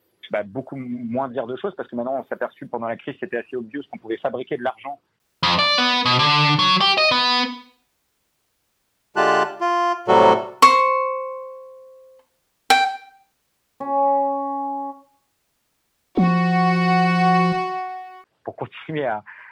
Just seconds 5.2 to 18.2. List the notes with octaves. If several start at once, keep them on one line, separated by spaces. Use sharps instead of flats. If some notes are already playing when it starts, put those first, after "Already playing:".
F2
D5
B3
B2
D3
F#3
G4
D#5
B3
D3 G#3 F4 G4 A5 F#6
F4
A2 C3 F#3 G3 F#4 A4
C5 C#6
G5
C#4
F3 F#4